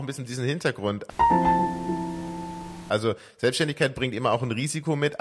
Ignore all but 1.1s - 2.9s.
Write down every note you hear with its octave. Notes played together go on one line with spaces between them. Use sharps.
A#5
F3 C4 E4 A5
A5
F3 C4 E4 A5
F3 C4 E4